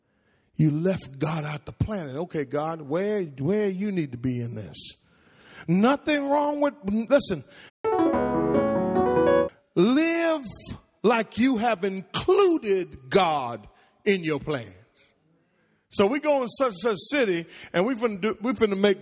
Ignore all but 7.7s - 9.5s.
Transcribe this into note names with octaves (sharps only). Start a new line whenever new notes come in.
A4
F#4
E4
C#4
C#2 B3
C#3 E3
A2 C#4
F#3
E2 F#4
B4
E3 B4
C#5